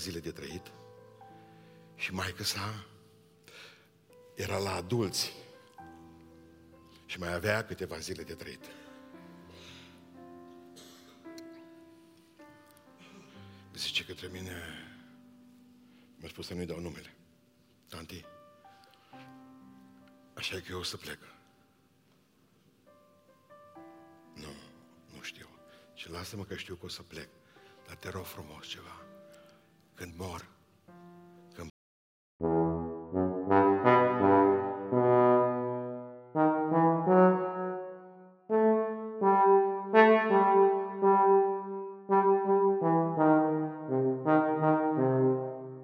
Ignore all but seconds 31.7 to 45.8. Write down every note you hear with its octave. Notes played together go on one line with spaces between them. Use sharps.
E2
F#2
G2
B2
G2
B2
D#3
E3
F#3
A3
G3
A3
G3
G3
G3
G3
E3
D#3
C3
D#3
D#3
C3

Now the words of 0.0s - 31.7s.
zile de trăit și mai sa era la adulți și mai avea câteva zile de trăit. Către mine, mi-a spus să nu-i dau numele. Tanti, așa e că eu o să plec. Nu, nu știu. Și lasă-mă că știu că o să plec. Dar te rog frumos ceva. Când mor, când